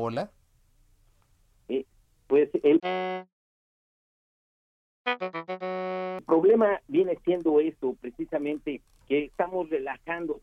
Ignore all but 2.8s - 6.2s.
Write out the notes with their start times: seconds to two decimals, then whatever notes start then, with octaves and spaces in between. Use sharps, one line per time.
2.84 F#3
5.07 B3
5.21 F#3
5.34 E3
5.49 F#3
5.62 F#3